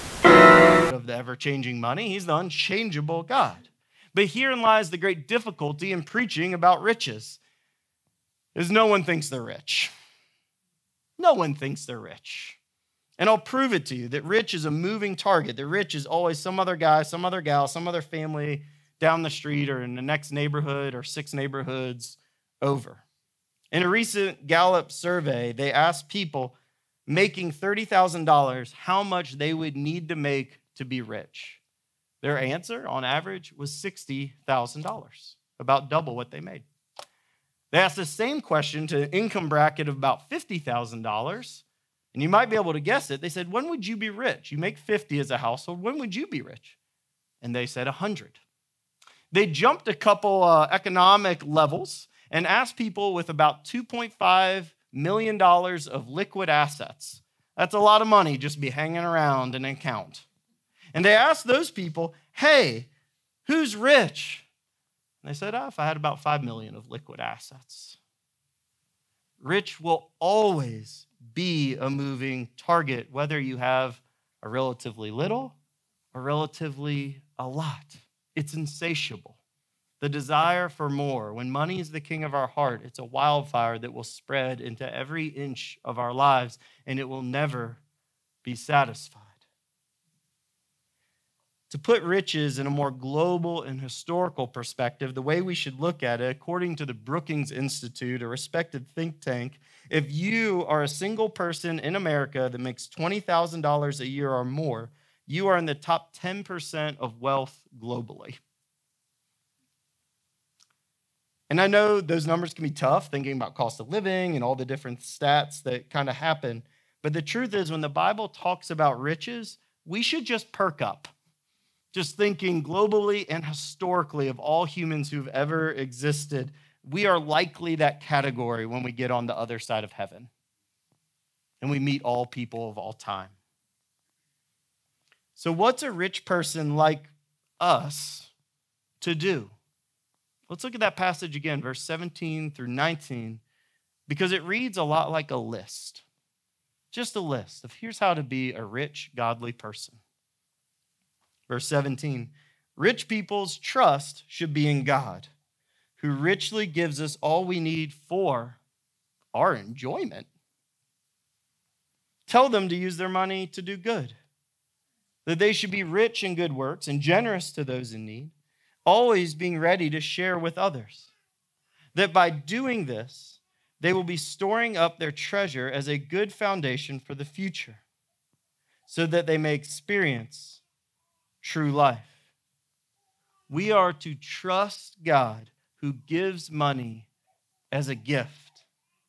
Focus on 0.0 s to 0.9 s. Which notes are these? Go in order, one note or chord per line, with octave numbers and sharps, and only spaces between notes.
A#2 D#3 E3 F#3 F4 E5 F5 C6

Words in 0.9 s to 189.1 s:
of the ever changing money, He's the unchangeable God. But herein lies the great difficulty in preaching about riches is no one thinks they're rich. No one thinks they're rich. And I'll prove it to you that rich is a moving target. That rich is always some other guy, some other gal, some other family down the street or in the next neighborhood or six neighborhoods over. In a recent Gallup survey, they asked people making $30,000 how much they would need to make to be rich. Their answer, on average, was $60,000, about double what they made. They asked the same question to an income bracket of about $50,000, and you might be able to guess it. They said, When would you be rich? You make 50 as a household. When would you be rich? And they said 100. They jumped a couple uh, economic levels and asked people with about $2.5 million dollars of liquid assets. That's a lot of money just be hanging around in an account. And they asked those people, hey, who's rich? And they said, oh, if I had about 5 million of liquid assets. Rich will always be a moving target, whether you have a relatively little or relatively a lot. It's insatiable. The desire for more. When money is the king of our heart, it's a wildfire that will spread into every inch of our lives and it will never be satisfied to put riches in a more global and historical perspective, the way we should look at it, according to the Brookings Institute, a respected think tank, if you are a single person in America that makes $20,000 a year or more, you are in the top 10% of wealth globally. And I know those numbers can be tough, thinking about cost of living and all the different stats that kind of happen. But the truth is, when the Bible talks about riches, we should just perk up just thinking globally and historically of all humans who've ever existed, we are likely that category when we get on the other side of heaven and we meet all people of all time. So, what's a rich person like us to do? Let's look at that passage again, verse 17 through 19, because it reads a lot like a list. Just a list of here's how to be a rich, godly person. Verse 17 Rich people's trust should be in God, who richly gives us all we need for our enjoyment. Tell them to use their money to do good, that they should be rich in good works and generous to those in need, always being ready to share with others. That by doing this, they will be storing up their treasure as a good foundation for the future, so that they may experience true life. We are to trust God who gives money as a gift.